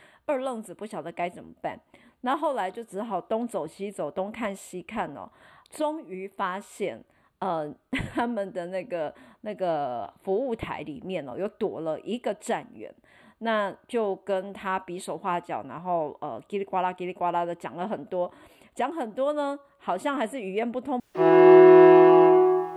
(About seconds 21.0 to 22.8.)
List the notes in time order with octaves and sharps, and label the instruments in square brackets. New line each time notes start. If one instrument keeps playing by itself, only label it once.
[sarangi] E3 [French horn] F#4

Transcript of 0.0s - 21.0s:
二愣子不晓得该怎么办。那后来就只好东走西走，东看西看哦，终于发现呃他们的那个那个服务台里面哦，有躲了一个站员。那就跟他比手画脚，然后呃叽里呱啦叽里呱啦的讲了很多，讲很多呢，好像还是语言不通。